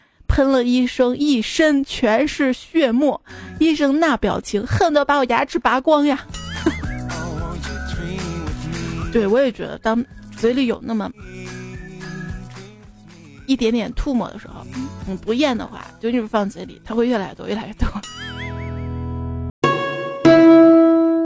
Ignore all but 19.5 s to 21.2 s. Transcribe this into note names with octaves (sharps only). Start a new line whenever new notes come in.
C#5
E4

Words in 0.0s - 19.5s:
喷了医生一身全是血沫。医生那表情，恨得把我牙齿拔光呀。对，我也觉得，当嘴里有那么一点点吐沫的时候，嗯，不咽的话，就一直放嘴里，它会越来越多，越来越多。